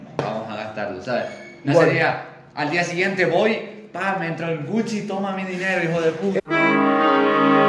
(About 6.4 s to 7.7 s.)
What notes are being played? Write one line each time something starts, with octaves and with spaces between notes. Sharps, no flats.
D#3 G#3 C#4 E4
D#4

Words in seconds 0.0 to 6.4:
vamos a gastarlo, ¿sabes? No Bueno. sería, al día siguiente voy, pa, me entro el Gucci, toma mi dinero, hijo de puta.